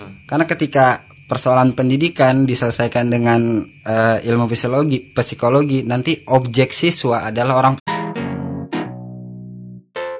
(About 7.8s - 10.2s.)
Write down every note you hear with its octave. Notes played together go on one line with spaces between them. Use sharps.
E3 G#3 G4 F5 A#5 B5
F2 C#3 F#3 A#3
E3 G#3 B3 D4 D#4 F4
B1
A4 C5